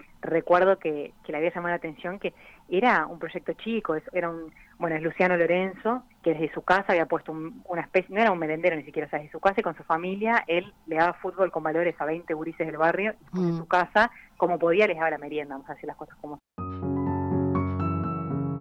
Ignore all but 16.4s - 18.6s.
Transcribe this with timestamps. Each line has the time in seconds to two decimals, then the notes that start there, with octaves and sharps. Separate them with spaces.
16.58 F#2 D#6
16.82 C#3 F#3 C#4
16.96 B5
17.06 F#2 A5
17.31 C#3 F#3 C#4
17.55 F#2 C#6
17.79 C#3 E3 E6
18.03 F#2 E6
18.28 C#3 E3